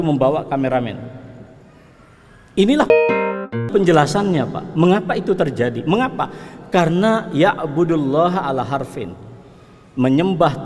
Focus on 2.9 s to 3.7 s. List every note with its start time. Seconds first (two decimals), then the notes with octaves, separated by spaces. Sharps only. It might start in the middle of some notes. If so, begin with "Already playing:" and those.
Already playing: A#4 D#5
3.09 G3 C4
3.52 A#2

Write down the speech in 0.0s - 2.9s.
membawa kameramen. Inilah